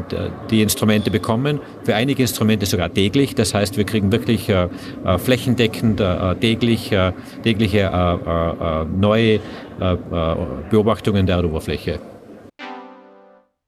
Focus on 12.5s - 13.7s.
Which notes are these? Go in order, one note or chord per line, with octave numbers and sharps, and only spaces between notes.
G3 B3 C4 D4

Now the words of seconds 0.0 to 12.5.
die Instrumente bekommen. Für einige Instrumente sogar täglich. Das heißt, wir kriegen wirklich flächendeckend täglich, tägliche neue Beobachtungen der Erdoberfläche.